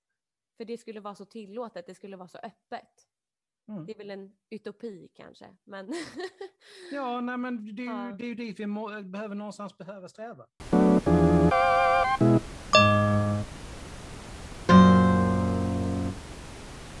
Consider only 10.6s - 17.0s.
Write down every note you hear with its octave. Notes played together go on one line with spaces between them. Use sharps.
F#3 A3 B3 D4
E2 F3 D4 G#4
C5 F5 G5 D6
G5 C6
B2 G#3 E4
G#2 D#5 D6
F#2 A#2 C5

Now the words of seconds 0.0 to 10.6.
För det skulle vara så tillåtet, det skulle vara så öppet. Mm. Det är väl en utopi kanske, men Ja, nej, men det är ju, Ja. det är ju dit vi må, behöver någonstans behöver sträva.